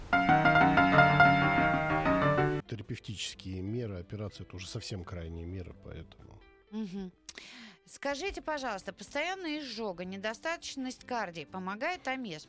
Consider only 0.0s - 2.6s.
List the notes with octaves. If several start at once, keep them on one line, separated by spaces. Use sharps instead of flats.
F#2 F5
D#3 F#5
D#3 F5
F5
F#2 F#5
F#2 F5
D3 D#5
F5
D3
F5
F#2
D#2
D#3
D#3
D#2
F#2 D#5
D3 D5
D3 F#4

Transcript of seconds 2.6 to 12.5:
терапевтические меры, операция это уже совсем крайние меры, поэтому. Мгм. Скажите, пожалуйста, постоянная изжога, недостаточность кардии помогает АМЕС?